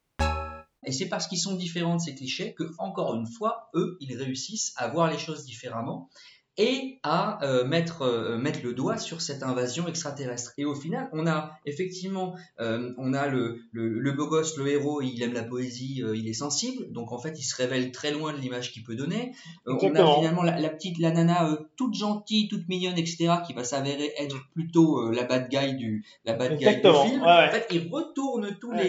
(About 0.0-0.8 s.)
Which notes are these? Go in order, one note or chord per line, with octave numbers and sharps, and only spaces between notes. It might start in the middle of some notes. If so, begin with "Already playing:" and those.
D#2 C#5 G#5 A5 E6 D#7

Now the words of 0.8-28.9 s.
Et c'est parce qu'ils sont différents de ces clichés que, encore une fois, eux, ils réussissent à voir les choses différemment et à euh, mettre, euh, mettre le doigt sur cette invasion extraterrestre. Et au final, on a effectivement, euh, on a le, le, le beau gosse, le héros, il aime la poésie, euh, il est sensible, donc en fait, il se révèle très loin de l'image qu'il peut donner. Euh, on a finalement la, la petite, la nana euh, toute gentille, toute mignonne, etc., qui va s'avérer être plutôt euh, la bad guy du, la bad guy Exactement, du film. ouais, ouais. En fait, il retourne tous Ouais.